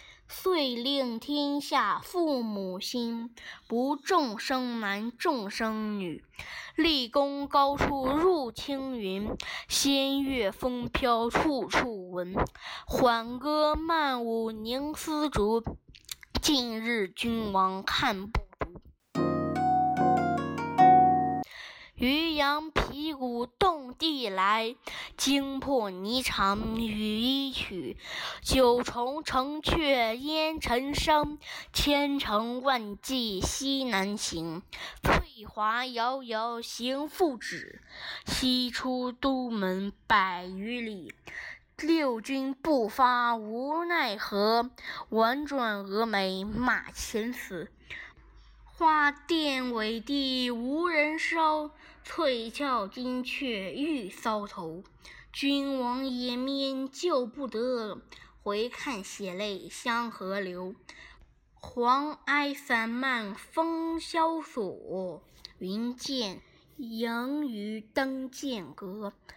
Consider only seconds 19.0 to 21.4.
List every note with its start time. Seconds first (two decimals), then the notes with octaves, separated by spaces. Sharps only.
19.15 F#2 D#3 A#3 F4 C5 D#5
19.56 F#5
19.97 F#2 D#3 A#3 F4 C5 F#5
20.17 F5
20.37 C#5
20.58 A#4
20.78 F#2 D#3 A#3 F4 F#4 C5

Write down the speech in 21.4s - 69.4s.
渔阳鼙鼓动地来，惊破霓裳羽衣曲。九重城阙烟尘生，千城万骑西南行。翠华遥遥行复止，西出都门百余里。六军不发无奈何，宛转蛾眉马前死。花钿委地无人收，翠翘金雀玉搔头。君王掩面救不得，回看血泪相和流。黄埃散漫风萧索，云见迎雨登剑阁。